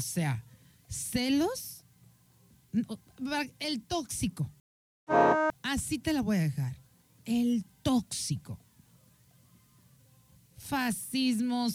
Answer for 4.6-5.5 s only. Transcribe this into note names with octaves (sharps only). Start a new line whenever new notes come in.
F2 C#3 F3 A#3 D#4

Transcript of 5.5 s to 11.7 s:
así te la voy a dejar. El tóxico. Fascismos,